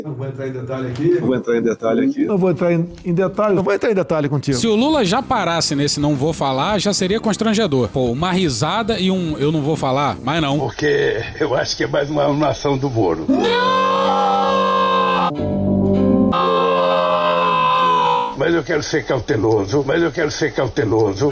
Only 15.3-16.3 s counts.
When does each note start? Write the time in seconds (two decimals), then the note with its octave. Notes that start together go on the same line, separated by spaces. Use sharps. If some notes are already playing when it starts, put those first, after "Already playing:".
Already playing: D3
15.38 G1
15.52 G2
15.67 G1
15.82 G3
15.97 C4
16.11 A2